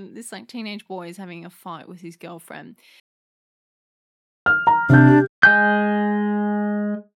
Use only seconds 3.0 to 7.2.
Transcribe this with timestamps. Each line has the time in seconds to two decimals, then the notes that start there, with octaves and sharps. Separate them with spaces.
4.46 F6
4.67 A#5
4.89 C3 D4 G6
5.08 G4
5.43 G#3 G#5 G6